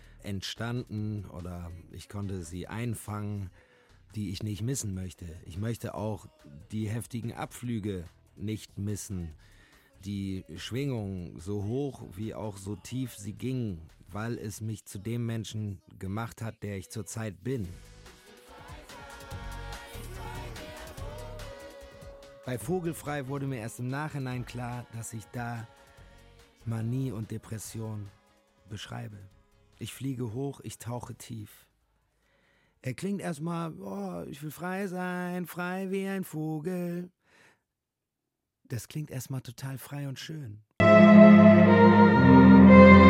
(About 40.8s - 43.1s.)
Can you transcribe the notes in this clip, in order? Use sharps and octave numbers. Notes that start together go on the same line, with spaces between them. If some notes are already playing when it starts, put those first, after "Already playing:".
Already playing: G#2 F3 G#3 E5
E5
A#4
F2 C3 G3
C5